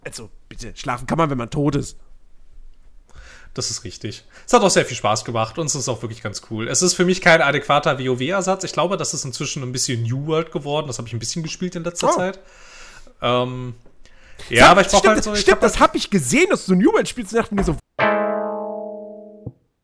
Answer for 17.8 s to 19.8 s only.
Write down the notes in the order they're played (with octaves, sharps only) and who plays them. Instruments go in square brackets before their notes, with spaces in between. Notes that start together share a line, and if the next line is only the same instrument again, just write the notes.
[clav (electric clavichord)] G#3 A3 E4 A4 C5 D5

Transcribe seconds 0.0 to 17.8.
Also bitte, schlafen kann man, wenn man tot ist. Das ist richtig. Es hat auch sehr viel Spaß gemacht und es ist auch wirklich ganz cool. Es ist für mich kein adäquater WoW-Ersatz. Ich glaube, das ist inzwischen ein bisschen New World geworden. Das habe ich ein bisschen gespielt in letzter oh. Zeit. Ähm, ja, Sag, aber ich brauche halt so. Stimmt, hab das habe ich gesehen, dass du New World spielst und dachte mir so,